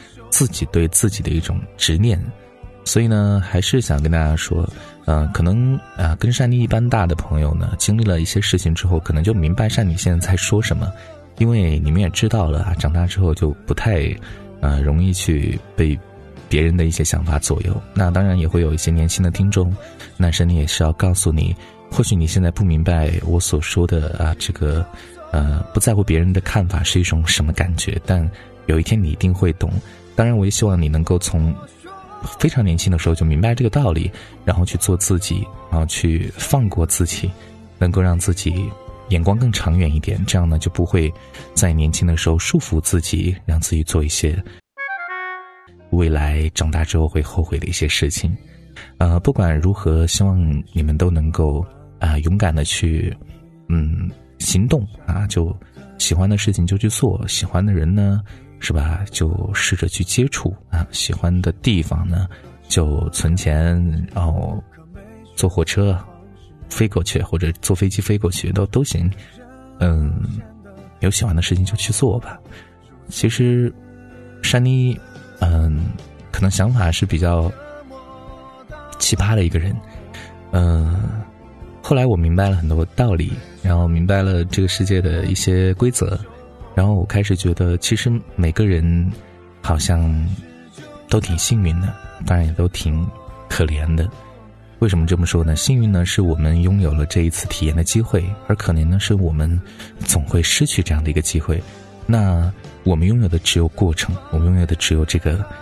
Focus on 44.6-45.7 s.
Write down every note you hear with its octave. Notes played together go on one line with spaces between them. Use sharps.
C#5
G5
F5
F#4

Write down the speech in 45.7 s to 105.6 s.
未来长大之后会后悔的一些事情。呃，不管如何，希望你们都能够啊勇敢的去嗯行动啊，就喜欢的事情就去做，喜欢的人呢。是吧？就试着去接触啊，喜欢的地方呢，就存钱，然后坐火车飞过去，或者坐飞机飞过去，都都行。嗯，有喜欢的事情就去做吧。其实，山妮，嗯，可能想法是比较奇葩的一个人。嗯，后来我明白了很多道理，然后明白了这个世界的一些规则。然后我开始觉得，其实每个人好像都挺幸运的，当然也都挺可怜的。为什么这么说呢？幸运呢，是我们拥有了这一次体验的机会；而可怜呢，是我们总会失去这样的一个机会。那我们拥有的只有过程，我们拥有的只有这个